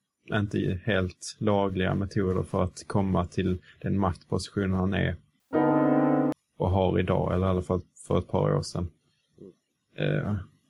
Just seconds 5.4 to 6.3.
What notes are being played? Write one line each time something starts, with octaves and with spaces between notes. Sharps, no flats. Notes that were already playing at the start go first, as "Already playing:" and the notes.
D3 B3 C4 D#4 A#4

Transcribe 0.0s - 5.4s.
inte helt lagliga metoder för att komma till den maktposition han är